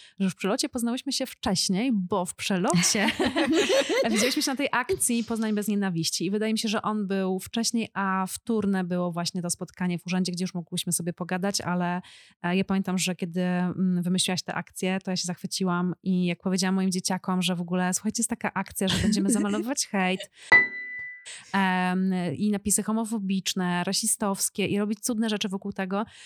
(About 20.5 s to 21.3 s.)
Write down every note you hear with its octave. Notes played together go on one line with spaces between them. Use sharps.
B6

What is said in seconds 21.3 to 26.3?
um, i napisy homofobiczne, rasistowskie i robić cudne rzeczy wokół tego,